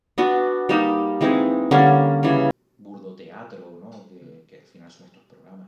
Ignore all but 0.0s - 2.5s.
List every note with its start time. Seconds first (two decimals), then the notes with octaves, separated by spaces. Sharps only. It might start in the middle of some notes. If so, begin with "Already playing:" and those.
0.18 B3 D4 F#4
0.69 G3 A#3 D#4 G4
1.21 E3 G#3 C4 D#4
1.71 D3 G3 A#3 C#4
2.23 C#3 E3 G3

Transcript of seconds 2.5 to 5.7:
burdo teatro, ¿no? Que, que, al final son estos programas.